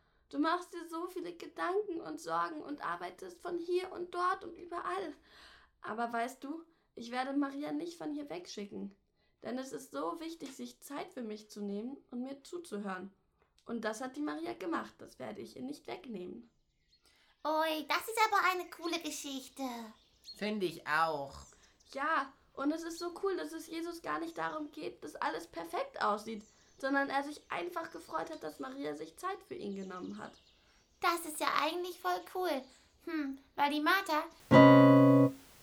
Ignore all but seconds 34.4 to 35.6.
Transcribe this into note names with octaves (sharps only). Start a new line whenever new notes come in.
C3 C#4 B4 D#5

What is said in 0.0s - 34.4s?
du machst dir so viele Gedanken und Sorgen und arbeitest von hier und dort und überall. Aber weißt du, ich werde Maria nicht von hier wegschicken. Denn es ist so wichtig, sich Zeit für mich zu nehmen und mir zuzuhören. Und das hat die Maria gemacht, das werde ich ihr nicht wegnehmen. Ui, das ist aber eine coole Geschichte. Finde ich auch. Ja, und es ist so cool, dass es Jesus gar nicht darum geht, dass alles perfekt aussieht, sondern er sich einfach gefreut hat, dass Maria sich Zeit für ihn genommen hat. Das ist ja eigentlich voll cool. Hm, weil die Martha,